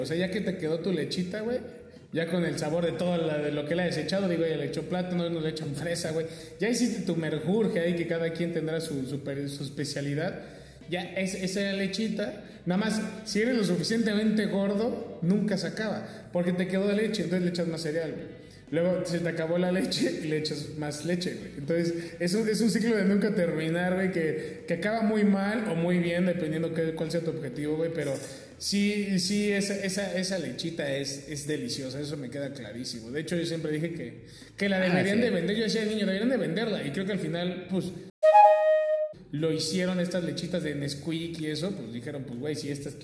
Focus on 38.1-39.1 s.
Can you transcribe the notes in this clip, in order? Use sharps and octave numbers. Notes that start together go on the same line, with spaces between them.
D#5
G#5
D#5